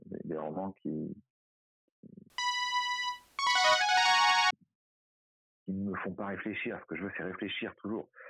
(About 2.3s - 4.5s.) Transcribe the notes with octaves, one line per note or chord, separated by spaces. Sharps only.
B5
C#6
B5
F#5
D#5
F#5
G#5
F#5
A#5
C#6